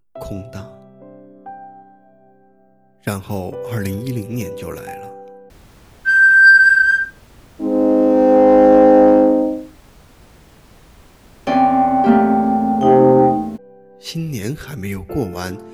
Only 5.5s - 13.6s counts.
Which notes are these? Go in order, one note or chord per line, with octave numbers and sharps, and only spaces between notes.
G6
G#3 C4 D#4
E2 C4 C#4 D5 G5
A3 A#3 G4
C3 D#4 G5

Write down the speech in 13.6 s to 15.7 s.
新年还没有过完，